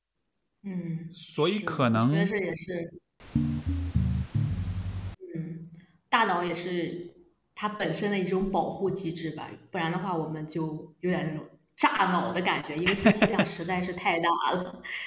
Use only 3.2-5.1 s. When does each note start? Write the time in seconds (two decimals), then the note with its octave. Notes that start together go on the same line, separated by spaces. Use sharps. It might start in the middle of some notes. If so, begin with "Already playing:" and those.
3.35 E1 D3 A#3 D4
3.66 E2 C#4
3.94 D#2 A2 C3 F#3
4.35 A2 D3
4.49 G1 F2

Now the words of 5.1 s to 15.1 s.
嗯，大脑也是它本身的一种保护机制吧，不然的话，我们就有点那种炸脑的感觉，因为信息量实在是太大了，